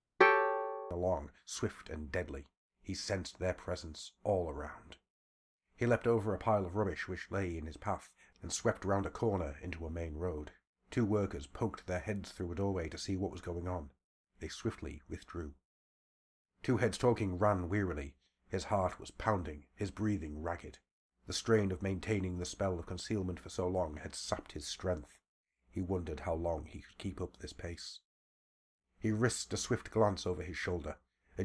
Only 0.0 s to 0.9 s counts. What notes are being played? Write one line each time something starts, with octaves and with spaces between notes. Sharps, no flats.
G4 A4 C#5 G5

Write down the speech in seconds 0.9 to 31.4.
along, swift and deadly. He sensed their presence all around. He leapt over a pile of rubbish which lay in his path and swept round a corner into a main road. Two workers poked their heads through a doorway to see what was going on. They swiftly withdrew. Two Heads Talking ran wearily. His heart was pounding, his breathing ragged. The strain of maintaining the spell of concealment for so long had sapped his strength. He wondered how long he could keep up this pace. He risked a swift glance over his shoulder. A